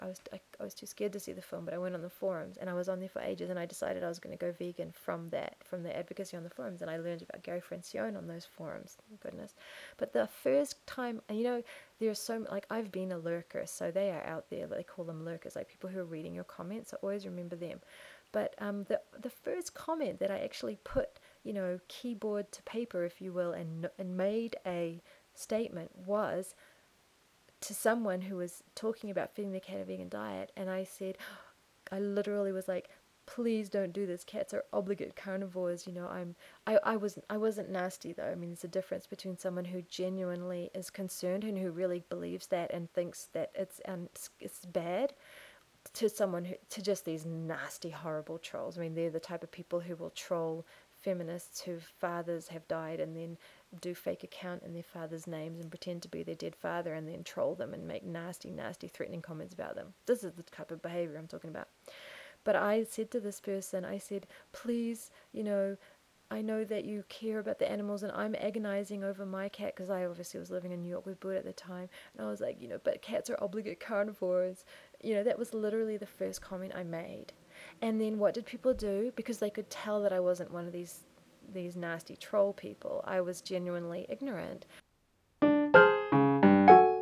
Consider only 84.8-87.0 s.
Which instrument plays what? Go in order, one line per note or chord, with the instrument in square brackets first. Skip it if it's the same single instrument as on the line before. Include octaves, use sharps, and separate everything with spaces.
[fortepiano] D4
[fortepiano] G#4 C5 [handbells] A5 F6 G6
[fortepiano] C#3
G2
[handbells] F#4 A4 F#5 [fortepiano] G#5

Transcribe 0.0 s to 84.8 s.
I was I, I, was too scared to see the film, but I went on the forums and I was on there for ages. And I decided I was going to go vegan from that, from the advocacy on the forums. And I learned about Gary Francione on those forums. Thank goodness. But the first time, you know, there's so like I've been a lurker, so they are out there. They call them lurkers, like people who are reading your comments. I always remember them. But um, the the first comment that I actually put, you know, keyboard to paper, if you will, and and made a statement was to someone who was talking about feeding the cat a vegan diet, and I said, I literally was like, please don't do this. Cats are obligate carnivores. You know, I'm. I, I wasn't. I wasn't nasty though. I mean, there's a difference between someone who genuinely is concerned and who really believes that and thinks that it's it's, it's bad, to someone who to just these nasty, horrible trolls. I mean, they're the type of people who will troll feminists whose fathers have died and then do fake account in their father's names and pretend to be their dead father and then troll them and make nasty, nasty, threatening comments about them. This is the type of behavior I'm talking about. But I said to this person, I said, please, you know, I know that you care about the animals, and I'm agonizing over my cat because I obviously was living in New York with Bud at the time. And I was like, you know, but cats are obligate carnivores. You know, that was literally the first comment I made. And then what did people do? Because they could tell that I wasn't one of these these nasty troll people. I was genuinely ignorant,